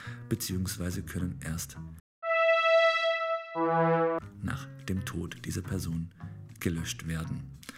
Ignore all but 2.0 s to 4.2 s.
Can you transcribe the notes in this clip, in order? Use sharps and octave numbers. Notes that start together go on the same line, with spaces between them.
E5
E3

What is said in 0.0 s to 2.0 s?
beziehungsweise können erst